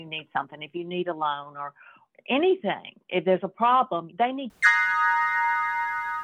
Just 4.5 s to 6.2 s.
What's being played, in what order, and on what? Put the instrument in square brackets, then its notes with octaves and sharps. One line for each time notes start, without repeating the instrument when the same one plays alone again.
[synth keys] A#5 D#6 F#6 G#6 A#6 C7